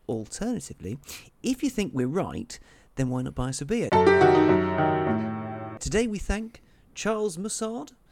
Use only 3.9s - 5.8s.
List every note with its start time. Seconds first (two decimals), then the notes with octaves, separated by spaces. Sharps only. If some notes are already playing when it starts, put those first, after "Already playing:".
3.92 F#2 A4
4.07 G4
4.21 D#3 F#4
4.35 D#4
4.49 F#2
4.78 D#3
5.07 A2